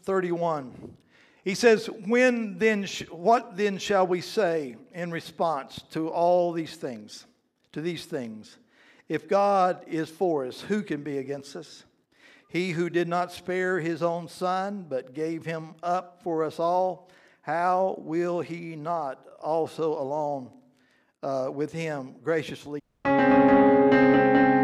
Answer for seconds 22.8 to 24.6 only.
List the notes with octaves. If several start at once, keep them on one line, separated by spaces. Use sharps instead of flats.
C#3 C#4
C4
G#3 C#4
G#3 C#4
G#3
C#3 C4
G#3 C4
C#3 C4